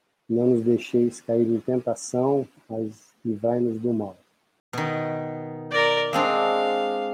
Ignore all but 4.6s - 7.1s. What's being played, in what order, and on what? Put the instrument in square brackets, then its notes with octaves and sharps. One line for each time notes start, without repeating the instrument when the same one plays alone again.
[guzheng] B2 D#3
[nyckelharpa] A#4 D5
[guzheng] G#3 C4 D4 [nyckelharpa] F5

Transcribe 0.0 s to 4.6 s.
Não nos deixeis cair em tentação, mas livrai-nos do mal.